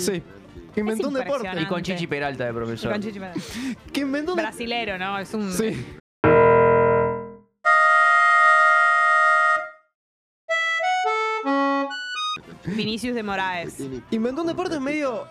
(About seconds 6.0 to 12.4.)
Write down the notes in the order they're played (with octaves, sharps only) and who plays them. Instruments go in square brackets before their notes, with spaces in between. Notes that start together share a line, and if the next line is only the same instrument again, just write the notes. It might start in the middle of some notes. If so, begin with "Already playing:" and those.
[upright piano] E1
[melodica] D#5 F5
[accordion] E5
F#5
A4
C#4
F#6
D#6